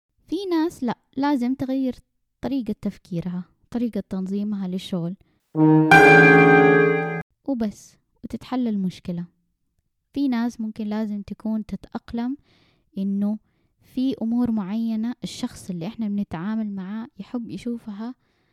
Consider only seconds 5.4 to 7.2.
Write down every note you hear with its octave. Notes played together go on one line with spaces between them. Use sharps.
D#3
D2 D3 E3 C#4 G#4 G5